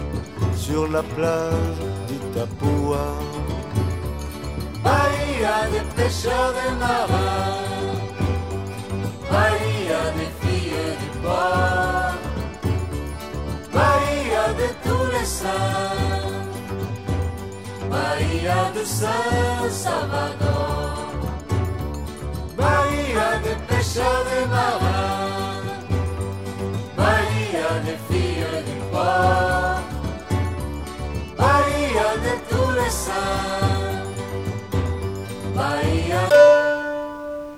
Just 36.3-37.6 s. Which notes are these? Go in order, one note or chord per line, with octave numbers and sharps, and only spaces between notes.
D4 B4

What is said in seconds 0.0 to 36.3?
sur la plage d'Itapua. Bahia des pêcheurs des marins, Bahia des filles du port, Bahia de tous les saints. Bahia do São Salvador, Bahia de peixe de marão, Bahia de filho de pó, Bahia de Tuleção, Bahia